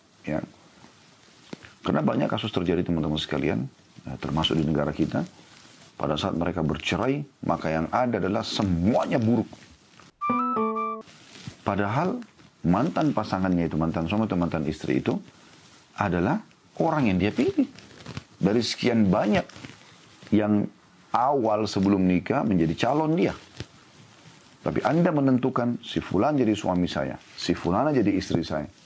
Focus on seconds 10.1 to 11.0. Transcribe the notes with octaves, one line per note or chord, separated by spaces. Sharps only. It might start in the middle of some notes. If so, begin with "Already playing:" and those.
D6
B3
E6
A3 D6
D6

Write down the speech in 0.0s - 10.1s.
Ya. Karena banyak kasus terjadi teman-teman sekalian, ya, termasuk di negara kita, pada saat mereka bercerai, maka yang ada adalah semuanya buruk.